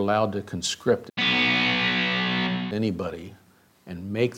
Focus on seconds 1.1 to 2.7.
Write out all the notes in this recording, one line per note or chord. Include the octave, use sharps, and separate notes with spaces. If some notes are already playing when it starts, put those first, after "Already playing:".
B1 B3